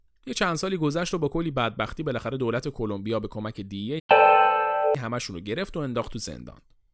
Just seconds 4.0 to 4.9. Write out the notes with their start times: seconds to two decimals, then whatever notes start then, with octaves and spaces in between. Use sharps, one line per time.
4.11 A4 B4 C5 D5 G5 A5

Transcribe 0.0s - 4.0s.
یه چند سالی گذشت و با کلی بدبختی بالاخره دولت کلمبیا به کمک دی ای